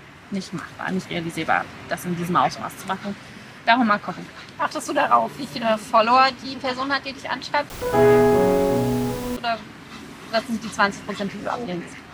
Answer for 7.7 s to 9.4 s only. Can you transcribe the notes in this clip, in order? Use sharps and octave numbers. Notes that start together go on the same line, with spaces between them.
B4
B2 E4 G#4
F#3 C#4
B2
B3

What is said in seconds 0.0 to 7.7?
nicht machbar, nicht realisierbar, das in diesem Ausmaß zu machen. Darum mal gucken. Achtest du darauf, wie viele Follower die Person hat, die dich anschreibt?